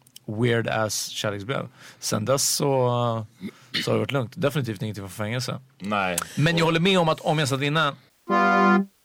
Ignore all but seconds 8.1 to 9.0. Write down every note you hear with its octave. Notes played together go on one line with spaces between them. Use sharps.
G3 B3 F4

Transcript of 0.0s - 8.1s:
weird ass kärleksbrev. Sen dess så, så har det varit lugnt. Definitivt ingenting för fängelse. Nej. Men jag håller med om att om jag satt inne,